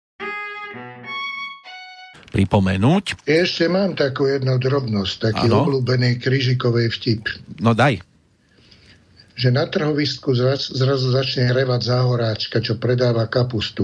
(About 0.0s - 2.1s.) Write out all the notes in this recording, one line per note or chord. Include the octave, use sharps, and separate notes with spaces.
G#4
B2
C#6
F#5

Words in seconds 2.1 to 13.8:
pripomenúť. Ešte mám takú jednu drobnosť, taký ano? obľúbený kryžikovej vtip. No daj. Že na trhovisku zraz, zrazu začne revať záhoráčka, čo predáva kapustu.